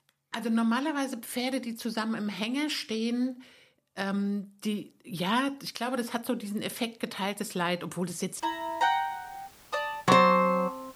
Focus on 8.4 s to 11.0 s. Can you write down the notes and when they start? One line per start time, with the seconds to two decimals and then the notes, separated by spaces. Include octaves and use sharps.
8.43 E4 A#5
8.81 F#5 G5 A#5
9.72 D5 A5 D#6
10.08 F#3 C4 C5 A5 D6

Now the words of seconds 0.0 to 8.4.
Also normalerweise Pferde, die zusammen im Hänger stehen, ähm, die, ja, ich glaube, das hat so diesen Effekt geteiltes Leid, obwohl das jetzt